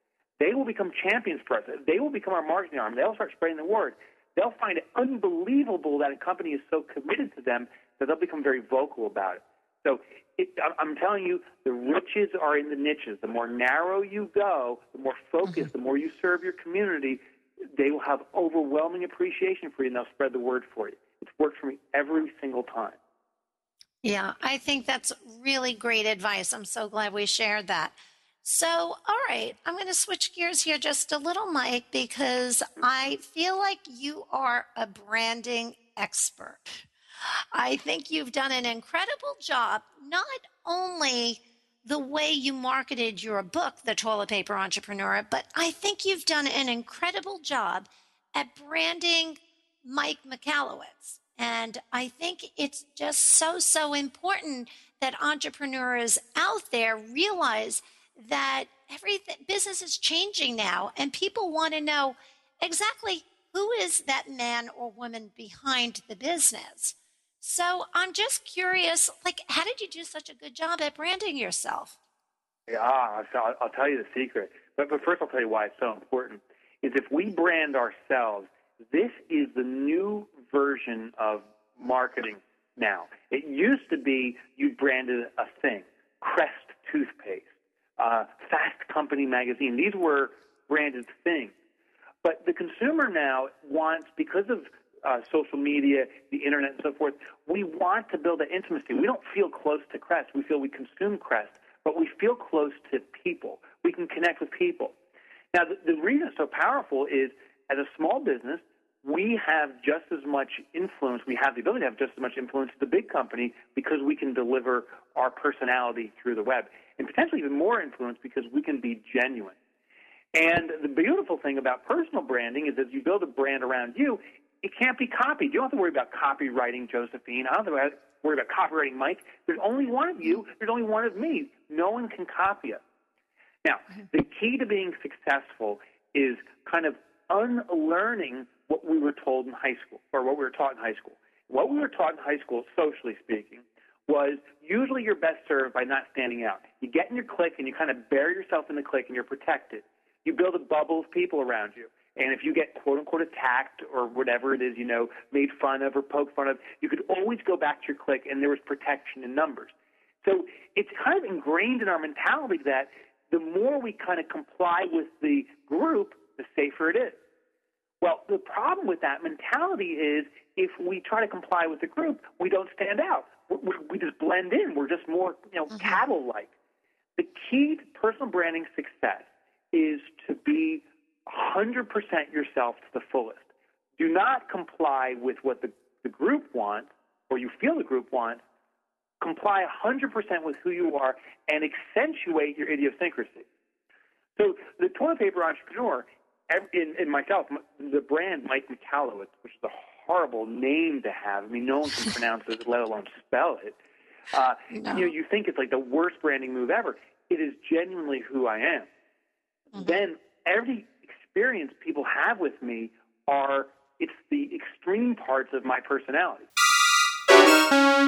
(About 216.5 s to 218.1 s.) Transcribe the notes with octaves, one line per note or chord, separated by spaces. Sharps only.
D6 D#6 F6 B6
D4 F#4 G4 B4 C#5 E5
D#4 C#6 F6 E7
C#4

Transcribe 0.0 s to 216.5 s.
They will become champions for us. They will become our marketing arm. They'll start spreading the word. They'll find it unbelievable that a company is so committed to them that they'll become very vocal about it. So it, I'm telling you, the riches are in the niches. The more narrow you go, the more focused, mm-hmm. the more you serve your community, they will have overwhelming appreciation for you and they'll spread the word for you. It's worked for me every single time. Yeah, I think that's really great advice. I'm so glad we shared that. So, all right, I'm going to switch gears here just a little, Mike, because I feel like you are a branding expert. I think you've done an incredible job, not only the way you marketed your book, The Toilet Paper Entrepreneur, but I think you've done an incredible job at branding Mike Michalowicz. And I think it's just so, so important that entrepreneurs out there realize that everything business is changing now and people want to know exactly who is that man or woman behind the business. So I'm just curious, like, how did you do such a good job at branding yourself? Yeah, I'll, I'll tell you the secret. But, but first, I'll tell you why it's so important. Is if we brand ourselves, this is the new version of marketing now. It used to be you branded a thing, Crest toothpaste, uh, Fast Company magazine. These were branded things. But the consumer now wants, because of uh, social media, the internet, and so forth, we want to build an intimacy. We don't feel close to Crest. We feel we consume Crest, but we feel close to people. We can connect with people. Now, the, the reason it's so powerful is as a small business, we have just as much influence, we have the ability to have just as much influence as the big company because we can deliver our personality through the web. And potentially even more influence because we can be genuine. And the beautiful thing about personal branding is as you build a brand around you, it can't be copied. You don't have to worry about copywriting Josephine. I don't have to worry about copywriting Mike. There's only one of you. There's only one of me. No one can copy it. Now, mm-hmm. the key to being successful is kind of unlearning what we were told in high school or what we were taught in high school. What we were taught in high school, socially speaking, was usually you're best served by not standing out. You get in your clique and you kind of bury yourself in the clique and you're protected. You build a bubble of people around you. And if you get quote unquote attacked or whatever it is, you know, made fun of or poked fun of, you could always go back to your clique and there was protection in numbers. So it's kind of ingrained in our mentality that the more we kind of comply with the group, the safer it is. Well, the problem with that mentality is if we try to comply with the group, we don't stand out. We, we just blend in. We're just more, you know, mm-hmm. cattle-like. The key to personal branding success is to be 100% yourself to the fullest. Do not comply with what the, the group wants or you feel the group wants. Comply 100% with who you are and accentuate your idiosyncrasy. So the toilet paper entrepreneur in, in myself, the brand Mike Michalowicz, which is a horrible name to have. I mean, no one can pronounce it, let alone spell it. Uh, no. You know, you think it's like the worst branding move ever. It is genuinely who I am. Mm-hmm. Then every experience people have with me are it's the extreme parts of my personality.